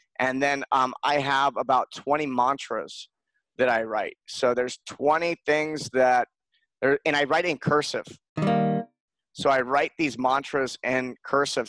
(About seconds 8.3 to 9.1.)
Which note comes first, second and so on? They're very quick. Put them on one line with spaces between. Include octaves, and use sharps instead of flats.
D#3 G3 A#3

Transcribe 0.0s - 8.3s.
And then um, I have about 20 mantras that I write. So there's 20 things that, and I write in cursive.